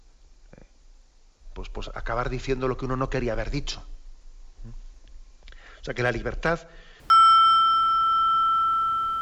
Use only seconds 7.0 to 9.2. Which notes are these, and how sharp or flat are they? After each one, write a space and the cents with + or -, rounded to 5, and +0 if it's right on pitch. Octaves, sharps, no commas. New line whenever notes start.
E6 +20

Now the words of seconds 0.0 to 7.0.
eh, pues, pues acabar diciendo lo que uno no quería haber dicho. O sea que la libertad,